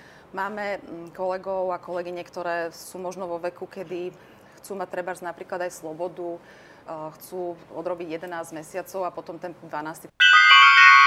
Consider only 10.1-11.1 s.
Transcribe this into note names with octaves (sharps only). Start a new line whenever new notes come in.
F#6 G6 B6 E7 F#7 G7
D#6 B6 C7
C#6 D7 F#7
F6 C#7 G7
F#6 A#6 C7 D#7 E7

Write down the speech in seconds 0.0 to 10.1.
Máme mm, kolegov a kolegyne, ktoré sú možno vo veku, kedy chcú mať treba napríklad aj slobodu, chcú odrobiť 11 mesiacov a potom ten 12.